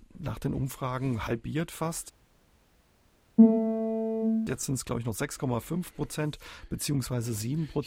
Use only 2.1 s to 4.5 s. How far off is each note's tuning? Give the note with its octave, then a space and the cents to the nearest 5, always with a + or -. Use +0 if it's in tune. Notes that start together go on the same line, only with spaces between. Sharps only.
A3 +20